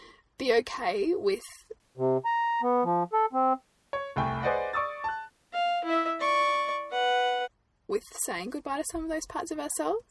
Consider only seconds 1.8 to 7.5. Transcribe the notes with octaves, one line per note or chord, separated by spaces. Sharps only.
C3
A#5
B3
F3
A4
C4
C#5
F1 C2 A3 G5 G#5
G#4 B4 C5 D5 D#5 F#5
D5 C#6 D#6 E6 A6
A5 F#6
F5
E4 E5
D5 C#6
B4 F#5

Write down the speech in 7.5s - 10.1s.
with saying goodbye to some of those parts of ourselves.